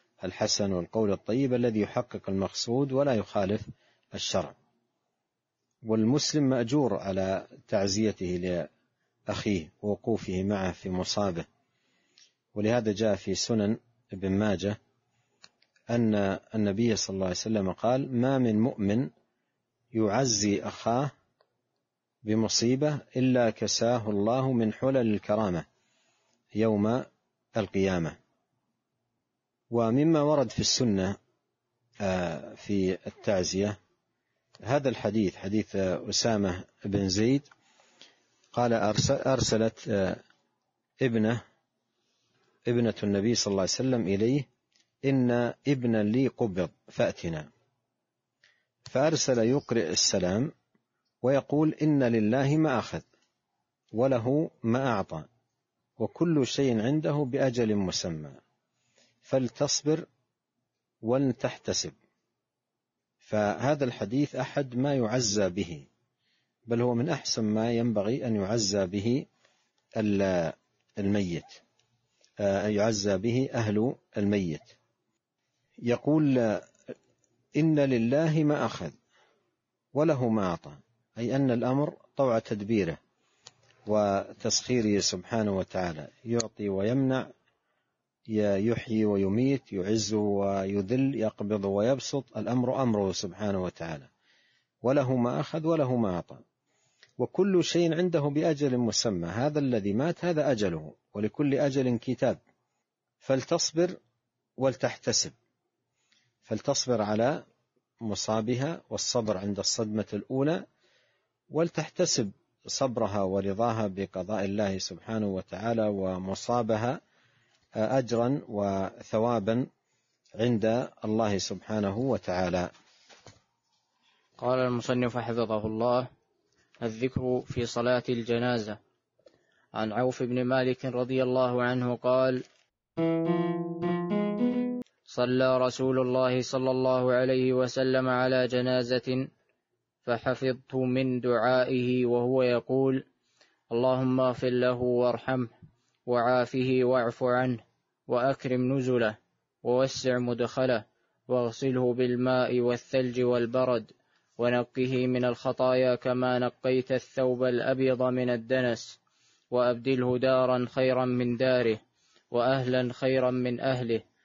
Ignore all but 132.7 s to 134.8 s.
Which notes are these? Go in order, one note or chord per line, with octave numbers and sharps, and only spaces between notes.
E3
F3
F3
G#3
B3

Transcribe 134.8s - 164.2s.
صلى رسول الله صلى الله عليه وسلم على جنازة فحفظت من دعائه وهو يقول اللهم اغفر له وارحمه وعافه واعف عنه وأكرم نزله ووسع مدخله واغسله بالماء والثلج والبرد ونقه من الخطايا كما نقيت الثوب الأبيض من الدنس وأبدله دارا خيرا من داره وأهلا خيرا من أهله